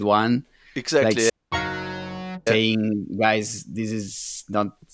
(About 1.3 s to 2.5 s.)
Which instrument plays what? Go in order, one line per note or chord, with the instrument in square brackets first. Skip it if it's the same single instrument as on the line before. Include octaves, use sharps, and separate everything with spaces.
[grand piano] F#1 D#4 [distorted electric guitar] F#3 [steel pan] F5 A#5 C#6